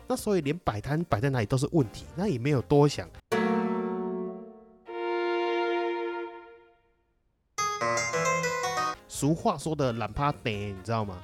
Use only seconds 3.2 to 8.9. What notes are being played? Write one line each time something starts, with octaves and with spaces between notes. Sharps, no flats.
F#3 A3 A#3
F4 A#4
G#4
A#2
F5
E3
C5
B4
F#4
D#4